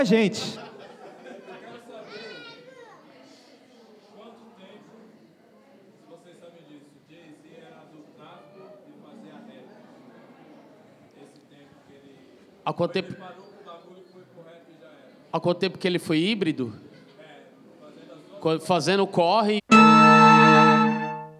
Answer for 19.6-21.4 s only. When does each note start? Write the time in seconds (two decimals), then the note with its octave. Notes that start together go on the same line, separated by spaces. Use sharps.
19.72 D#3 A3 A5 E6